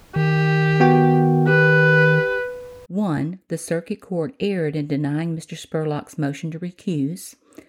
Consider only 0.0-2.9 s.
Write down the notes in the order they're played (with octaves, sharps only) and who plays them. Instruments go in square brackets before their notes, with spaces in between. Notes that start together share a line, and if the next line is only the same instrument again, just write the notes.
[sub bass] D#3 [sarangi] G4
[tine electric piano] B3 F#4 G5
[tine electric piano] G4 [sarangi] B4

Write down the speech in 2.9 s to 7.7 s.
One, the Circuit Court erred in denying Mr. Spurlock's motion to recuse.